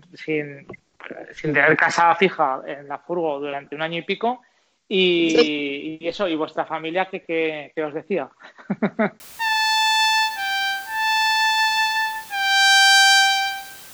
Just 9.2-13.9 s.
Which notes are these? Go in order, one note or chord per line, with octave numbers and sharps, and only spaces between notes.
A5
G5
A5
G5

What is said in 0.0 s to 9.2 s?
sin, tener casa fija en la furgo durante un año y pico, y, eso, y vuestra familia, ¿qué, os decía?